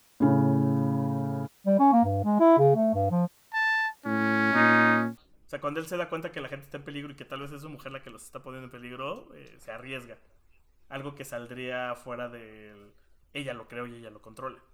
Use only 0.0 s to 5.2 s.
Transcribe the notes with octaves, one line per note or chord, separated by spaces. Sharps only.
A2 C#3
G3
C#4
A#3
G2
G#3
E4
C#3
A3
G2
F3
A5
A2 C#4
A#2 D#4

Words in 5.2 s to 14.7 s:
O sea, cuando él se da cuenta que la gente está en peligro y que tal vez es su mujer la que los está poniendo en peligro, eh, se arriesga. Algo que saldría fuera del. Ella lo creó y ella lo controla.